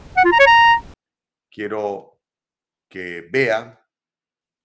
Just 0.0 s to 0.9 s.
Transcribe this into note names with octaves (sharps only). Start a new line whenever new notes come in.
F#5
F4
A#5
C#5
A#5